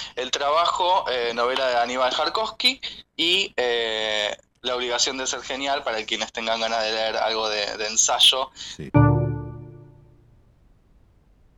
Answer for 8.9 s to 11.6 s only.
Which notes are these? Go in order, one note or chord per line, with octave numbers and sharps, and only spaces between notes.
D2 A#2 D3 D4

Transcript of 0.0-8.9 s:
el trabajo, eh, novela de Aníbal Jarkovsky y eh, La obligación de ser genial para quienes tengan ganas de leer algo de, de ensayo Sí.